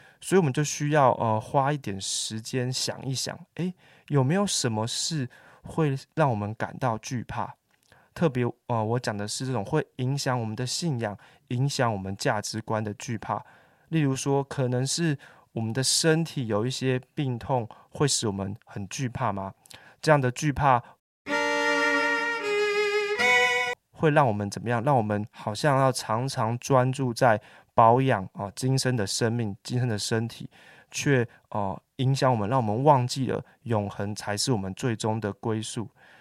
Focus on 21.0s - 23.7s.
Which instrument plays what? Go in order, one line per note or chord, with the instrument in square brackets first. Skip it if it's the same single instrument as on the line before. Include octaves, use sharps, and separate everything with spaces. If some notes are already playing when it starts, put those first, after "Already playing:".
[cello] D4 A#4
G#4
B4 F#5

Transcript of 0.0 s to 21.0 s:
所以我们就需要呃花一点时间想一想，诶，有没有什么事会让我们感到惧怕？特别呃，我讲的是这种会影响我们的信仰、影响我们价值观的惧怕。例如说，可能是我们的身体有一些病痛，会使我们很惧怕吗？这样的惧怕